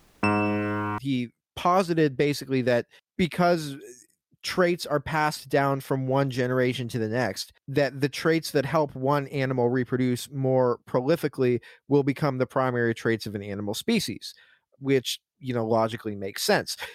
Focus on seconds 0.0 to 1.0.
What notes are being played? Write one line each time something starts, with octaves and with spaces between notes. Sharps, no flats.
G#2 E7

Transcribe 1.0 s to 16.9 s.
He posited basically that because traits are passed down from one generation to the next that the traits that help one animal reproduce more prolifically will become the primary traits of an animal species which you know logically makes sense.